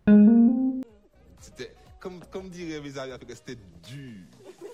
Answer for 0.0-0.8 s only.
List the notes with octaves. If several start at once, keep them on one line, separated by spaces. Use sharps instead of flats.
G#3
A#3
C4